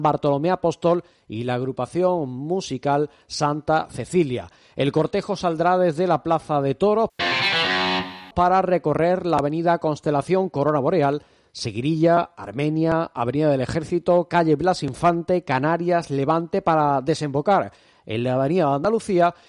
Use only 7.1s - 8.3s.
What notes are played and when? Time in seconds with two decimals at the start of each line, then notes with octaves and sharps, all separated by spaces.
7.20 F2
7.31 C3
7.42 G3
7.53 E3
7.64 F#2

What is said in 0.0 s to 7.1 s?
Bartolomé Apóstol y la agrupación musical Santa Cecilia. El cortejo saldrá desde la Plaza de Toros